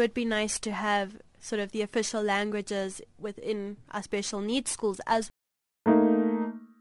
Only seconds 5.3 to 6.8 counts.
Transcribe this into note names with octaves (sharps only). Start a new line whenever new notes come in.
A3 A#3 D#4